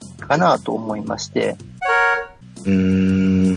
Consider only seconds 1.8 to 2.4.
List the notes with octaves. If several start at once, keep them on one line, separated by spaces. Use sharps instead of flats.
A#4 C#5 F#5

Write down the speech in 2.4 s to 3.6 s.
うーん。